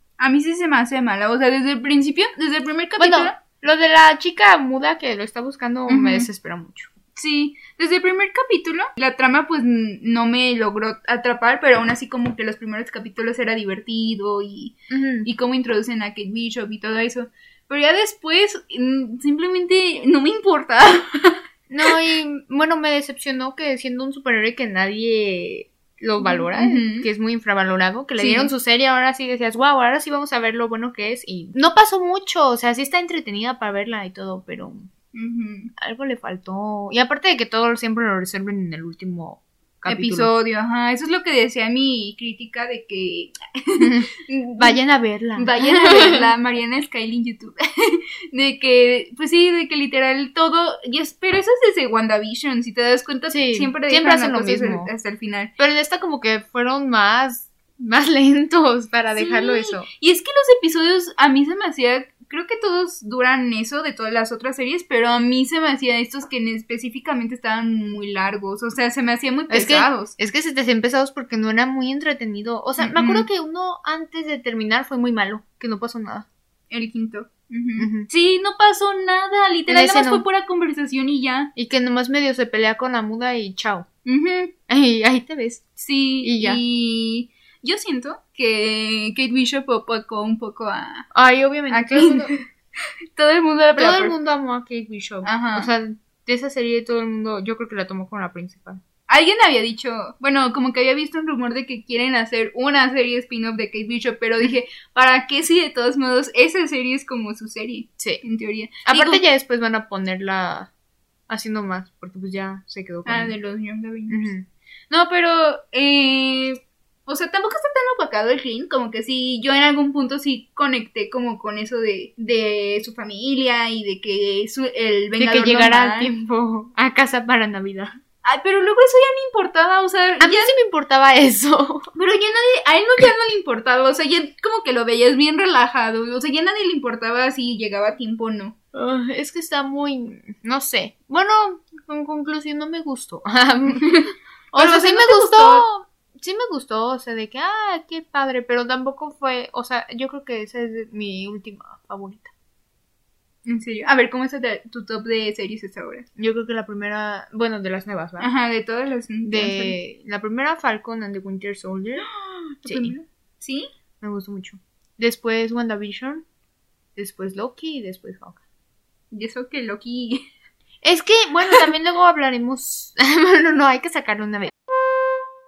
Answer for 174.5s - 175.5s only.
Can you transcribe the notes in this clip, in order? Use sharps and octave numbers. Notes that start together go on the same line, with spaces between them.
C5